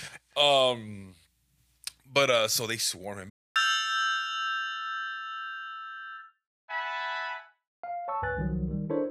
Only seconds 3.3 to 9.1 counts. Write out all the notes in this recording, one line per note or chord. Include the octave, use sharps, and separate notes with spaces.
E6 F6 G6 A6 F7
E5 F#5 G#5 A5 B5
F5
C#5 A5 C#6 E6
C#2 G2 B4 G#5 F#6 A6
C2 D#3 F3 F#3
D#3 G3
D4 E4 A4 A#4 C5 C#5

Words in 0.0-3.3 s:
Um, but uh, so they swarm him.